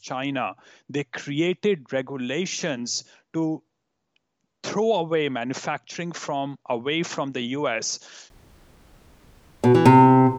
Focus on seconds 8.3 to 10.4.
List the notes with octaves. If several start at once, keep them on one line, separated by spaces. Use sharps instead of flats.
B2
E3
C3